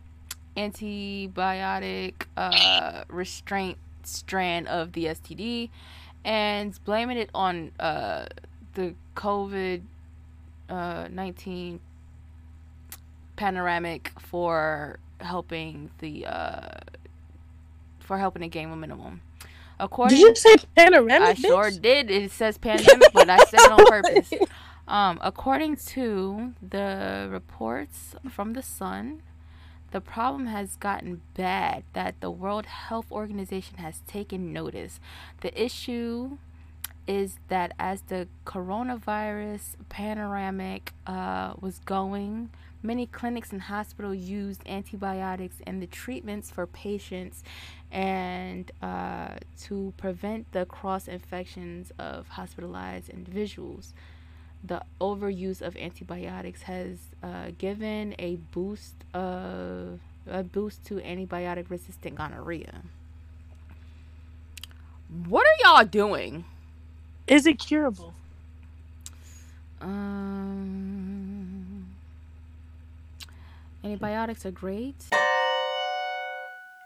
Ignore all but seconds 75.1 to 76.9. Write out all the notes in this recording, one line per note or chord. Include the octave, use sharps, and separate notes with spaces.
C5 D5 F#5 A#5